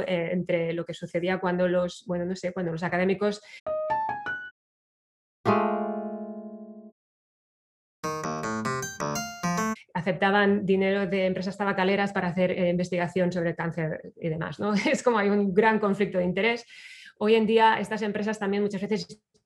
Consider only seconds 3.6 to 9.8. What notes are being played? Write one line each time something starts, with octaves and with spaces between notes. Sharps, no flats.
D#5
A5
G#5
F#6
G#3 A3 F4 G4
D#3
D#2
A2
C3
G5
D2
F5
F3
A3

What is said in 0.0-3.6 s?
eh, entre lo que sucedía cuando los, bueno, no sé, cuando los académicos